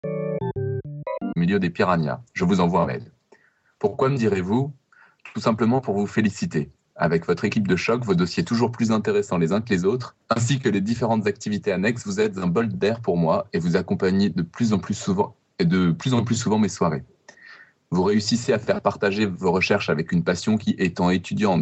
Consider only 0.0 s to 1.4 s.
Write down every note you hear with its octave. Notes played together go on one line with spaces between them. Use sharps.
D#3 F#3 A4 C#5 D5
B2 F3 G4 A5
G#2 C#3 G4
D3
C5 C#5 D#5 B5
G3 A#3 B3 D4 F5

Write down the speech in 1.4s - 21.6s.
milieu des piranhas. Je vous envoie un mail. Pourquoi me direz-vous Tout simplement pour vous féliciter avec votre équipe de choc, vos dossiers toujours plus intéressants les uns que les autres, ainsi que les différentes activités annexes, vous êtes un bol d'air pour moi et vous accompagnez de plus en plus souvent mes soirées. Vous réussissez à faire partager vos recherches avec une passion qui, étant étudiant en